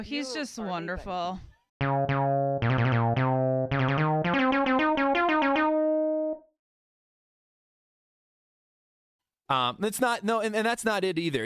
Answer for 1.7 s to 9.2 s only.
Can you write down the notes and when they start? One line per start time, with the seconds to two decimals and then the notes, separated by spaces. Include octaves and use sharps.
1.81 C#3
2.09 C#3
2.62 A#2
2.70 C3
2.78 A#2
2.85 C3
2.92 A#2
3.16 C3
3.71 C#3
3.79 C3
3.88 C#3
3.98 D#3
4.24 F3
4.34 C#4
4.39 C4
4.52 C#4
4.66 C4
4.79 D#4
4.97 C#4
5.15 F4
5.29 D#4
5.42 C#4
5.56 D#4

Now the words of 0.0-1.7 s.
He's just wonderful.